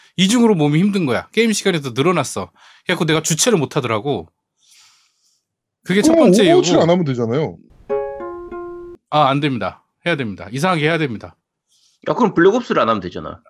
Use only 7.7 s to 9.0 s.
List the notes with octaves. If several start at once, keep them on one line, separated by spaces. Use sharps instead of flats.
G#4 C#5
F4
F4